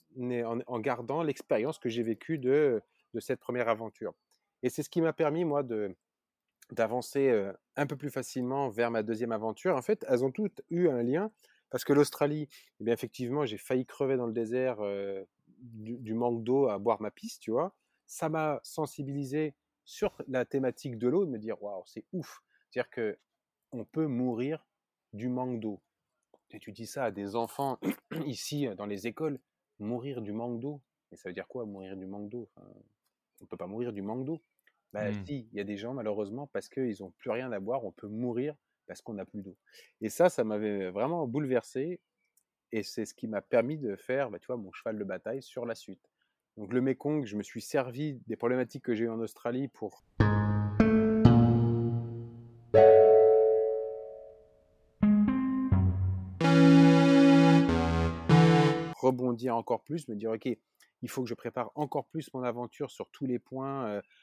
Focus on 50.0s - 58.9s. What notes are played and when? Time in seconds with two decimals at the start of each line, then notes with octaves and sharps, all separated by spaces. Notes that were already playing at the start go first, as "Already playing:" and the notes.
50.20 G#2
50.80 A3
51.25 A#2
52.74 A4 C#5 D#5 E5 F#5
55.03 G#3
55.28 C4
55.72 F#2
56.41 E3 C#4
57.68 E2
58.29 D3 E3